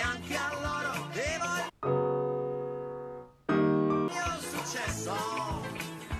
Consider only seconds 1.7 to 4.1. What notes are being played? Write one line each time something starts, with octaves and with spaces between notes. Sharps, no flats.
C#3 F#3 B3 D#6
D#3 G3 A#3 D#6
D6